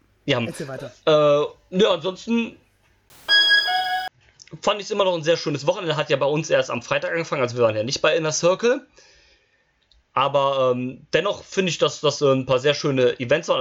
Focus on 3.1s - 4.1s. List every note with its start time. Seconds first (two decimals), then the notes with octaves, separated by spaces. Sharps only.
3.29 G#6
3.68 F#5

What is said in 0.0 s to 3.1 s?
Ja, erzähl weiter. Äh, ja, ansonsten